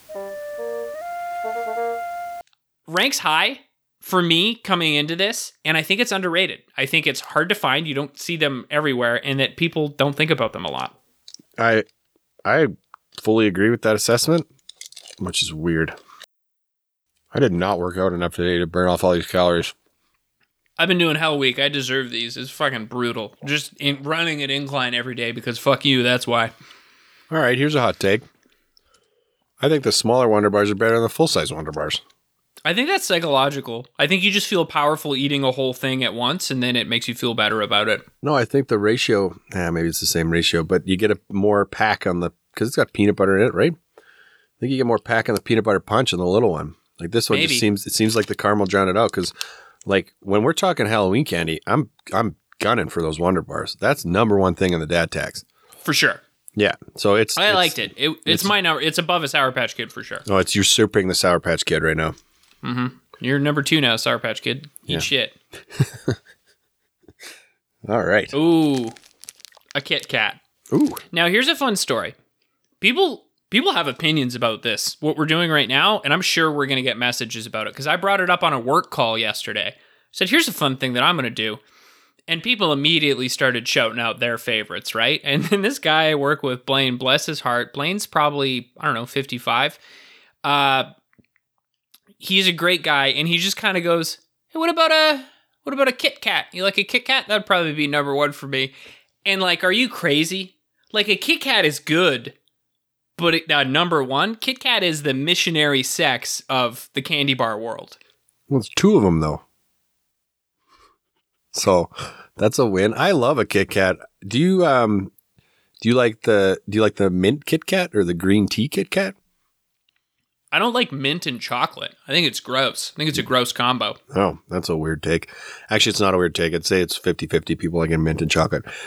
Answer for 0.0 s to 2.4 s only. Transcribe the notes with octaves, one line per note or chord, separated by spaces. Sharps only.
D#5
G3 D5
A#3
D#5
F5
A3
A#3
A3
A#3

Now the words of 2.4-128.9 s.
Ranks high for me coming into this, and I think it's underrated. I think it's hard to find. You don't see them everywhere, and that people don't think about them a lot. I I fully agree with that assessment, which is weird. I did not work out enough today to burn off all these calories. I've been doing Hell Week. I deserve these. It's fucking brutal. Just in, running an incline every day because fuck you. That's why. All right, here's a hot take. I think the smaller Wunderbars are better than the full size Wunderbars. I think that's psychological. I think you just feel powerful eating a whole thing at once, and then it makes you feel better about it. No, I think the ratio, yeah, maybe it's the same ratio, but you get a more pack on the, because it's got peanut butter in it, right? I think you get more pack on the peanut butter punch in the little one. Like this one Maybe. just seems, it seems like the caramel drowned it out. Because, like, when we're talking Halloween candy, I'm, I'm gunning for those Wunderbars. That's number one thing in the dad tax. For sure. Yeah. So it's, I it's- liked it. it it's, it's- my number. It's above a Sour Patch Kid for sure. Oh, it's usurping the Sour Patch Kid right now. Mm-hmm. You're number two now, Sour Patch Kid. Eat Yeah. shit. All right. Ooh, a Kit Kat. Ooh. Now here's a fun story. People people have opinions about this, what we're doing right now, and I'm sure we're gonna get messages about it because I brought it up on a work call yesterday. Said here's a fun thing that I'm gonna do. And people immediately started shouting out their favorites, right? And then this guy I work with, Blaine, bless his heart. Blaine's probably, I don't know, 55. Uh he's a great guy, and he just kind of goes, Hey, what about a what about a Kit Kat? You like a Kit Kat? That'd probably be number one for me. And like, are you crazy? Like a Kit Kat is good, but it, uh, number one, Kit Kat is the missionary sex of the candy bar world. Well, it's two of them though. So that's a win. I love a Kit Kat. Do you um do you like the do you like the mint Kit Kat or the green tea Kit Kat? I don't like mint and chocolate. I think it's gross. I think it's a gross combo. Oh, that's a weird take. Actually, it's not a weird take. I'd say it's 50-50 people like mint and chocolate.